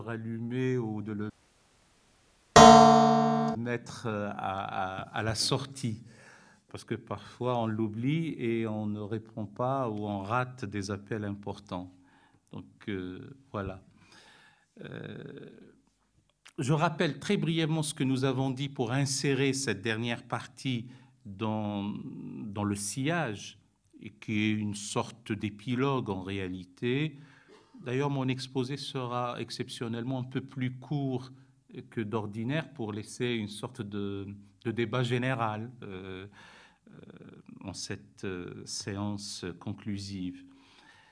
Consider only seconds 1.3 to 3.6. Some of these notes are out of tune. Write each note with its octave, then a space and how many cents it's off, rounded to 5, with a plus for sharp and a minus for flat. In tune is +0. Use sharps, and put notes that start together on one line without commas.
D3 +0 A#3 -45 D#5 +0